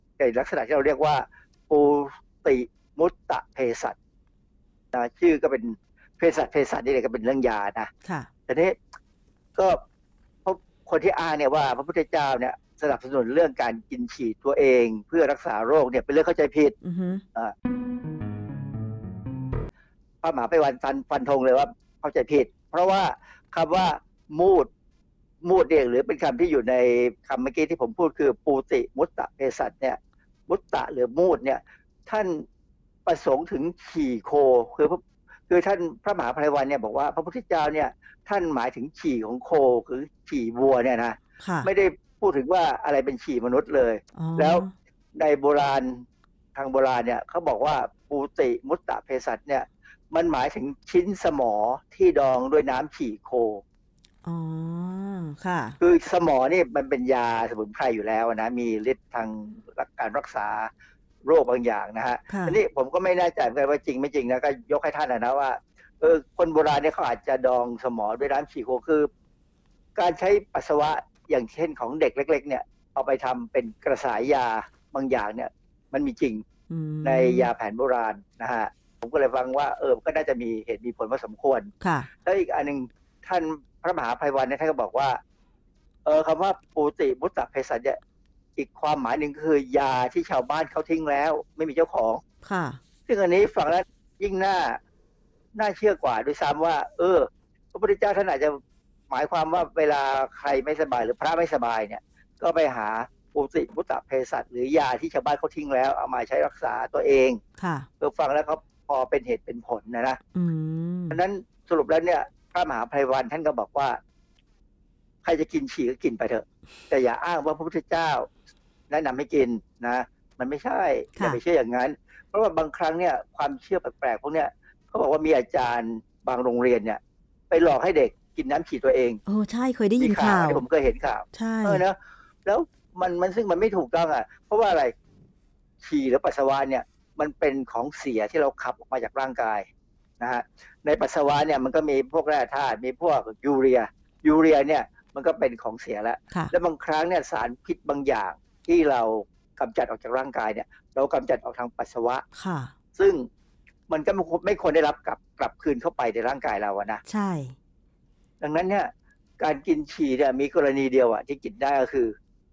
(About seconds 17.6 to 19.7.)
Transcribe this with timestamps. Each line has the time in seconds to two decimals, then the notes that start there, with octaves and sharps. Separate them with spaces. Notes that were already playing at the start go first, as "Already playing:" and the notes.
17.65 B3
18.04 D#3
18.21 G#2
18.49 C#3
18.74 A2
19.03 F#2
19.26 C3
19.52 D#1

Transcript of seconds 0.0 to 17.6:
ในลักษณะที่เราเรียกว่าปูติมุตตะเภสัชนะชื่อก็เป็นเภสัชเภสัชนี่เลยก็เป็นเรื่องยานะค่ะแต่นี้ก็พบคนที่อ้างเนี่ยว่าพระพุทธเจ้าเนี่ยสนับสนุนเรื่องการกินฉีดตัวเอง เพื่อรักษาโรคเนี่ยเป็นเรื่องเข้าใจผิดอือฮึ